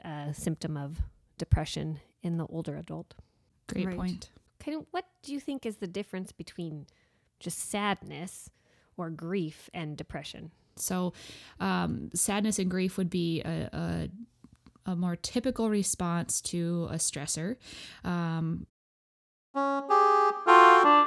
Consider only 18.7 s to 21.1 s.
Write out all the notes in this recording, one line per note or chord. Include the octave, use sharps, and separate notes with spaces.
C#4
G4 G#4
F4 F#4 A4 G5
D4